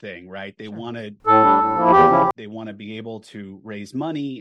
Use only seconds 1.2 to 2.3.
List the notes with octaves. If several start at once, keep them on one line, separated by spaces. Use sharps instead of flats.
A2 A4
G3 D4
A2
F3 A#3 E4
E2 G4
C#3 F3 C#4 E4